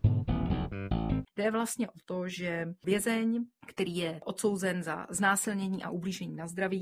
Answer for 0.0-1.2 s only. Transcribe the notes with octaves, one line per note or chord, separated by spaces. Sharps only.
G#2 B2 D3
D#1 A1 B3
F1 B1 E2
G2
A1
G#1 C4